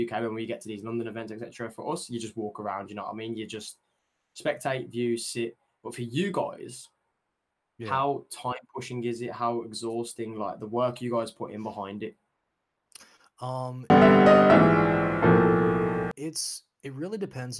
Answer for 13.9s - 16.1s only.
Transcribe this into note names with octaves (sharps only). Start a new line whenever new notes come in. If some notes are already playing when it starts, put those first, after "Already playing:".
Already playing: A1 G2 D3 G3 B3 F#5
E5
D#5
A#1 G#2 E3 E5
B1 A2 F3 A#3